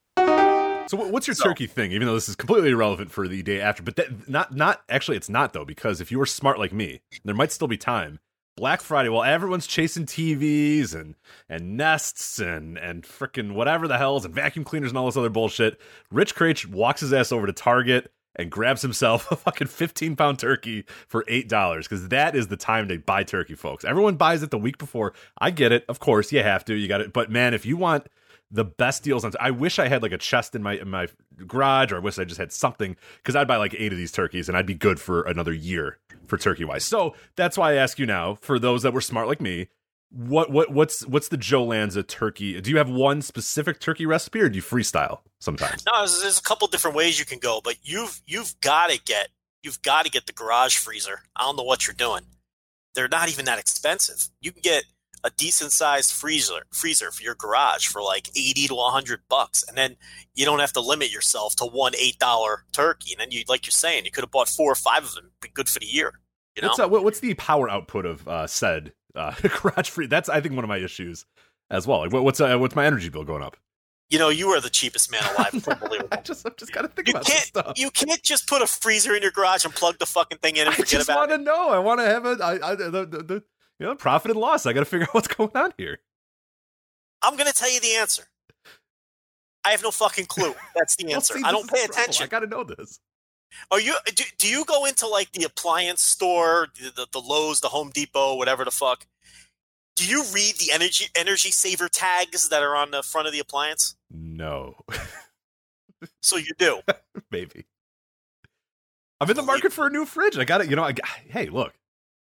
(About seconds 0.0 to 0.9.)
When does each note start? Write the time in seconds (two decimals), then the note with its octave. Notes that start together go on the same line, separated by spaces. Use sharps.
0.17 F#4
0.27 D#4
0.38 G4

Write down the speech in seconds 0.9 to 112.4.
So what's your So- turkey thing? Even though this is completely irrelevant for the day after, but that not not actually it's not though because if you were smart like me, there might still be time. Black Friday, while everyone's chasing TVs and and nests and and freaking whatever the hells and vacuum cleaners and all this other bullshit, Rich Kraetsch walks his ass over to Target and grabs himself a fucking fifteen pound turkey for eight dollars because that is the time to buy turkey, folks. Everyone buys it the week before. I get it, of course, you have to, you got it. But man, if you want the best deals on. I wish I had like a chest in my in my garage, or I wish I just had something because I'd buy like eight of these turkeys and I'd be good for another year for turkey wise. So that's why I ask you now, for those that were smart like me, what what what's what's the Joe Lanza turkey? Do you have one specific turkey recipe, or do you freestyle sometimes? No, there's, there's a couple different ways you can go, but you've you've got to get you've got to get the garage freezer. I don't know what you're doing. They're not even that expensive. You can get a decent sized freezer freezer for your garage for like eighty to hundred bucks, and then you don't have to limit yourself to one eight dollar turkey. And then you, like you're saying, you could have bought four or five of them, be good for the year. You know, What's uh, what, what's the power output of uh, said uh, garage free? That's I think one of my issues as well. Like, what, what's uh, what's my energy bill going up? you know, you are the cheapest man alive. It's unbelievable. I just I'm just gotta think You about can't, stuff. you can't just put a freezer in your garage and plug the fucking thing in and I forget just want to know. I want to have a I, I, the, the, the you know profit and loss. I got to figure out what's going on here. I'm going to tell you the answer. I have no fucking clue. That's the Well, answer. see, I don't pay attention. I got to know this. Are you? Do, do you go into like the appliance store, the, the, Lowe's, the Home Depot, whatever the fuck? Do you read the energy energy saver tags that are on the front of the appliance? No, So you do. maybe. I'm in the market for a new fridge. I got it. You know, I, hey, look.